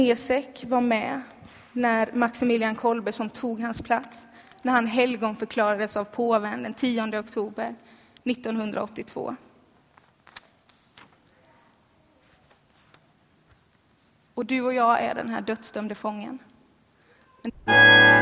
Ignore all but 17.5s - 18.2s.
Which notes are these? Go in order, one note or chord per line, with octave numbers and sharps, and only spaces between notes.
A2 F#3 B3 D4 G#5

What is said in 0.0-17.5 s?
Nesek var med när Maximilian Kolbe, som tog hans plats, när han helgonförklarades av påven den 10 oktober 1982. Och du och jag är den här dödsdömde fången. Men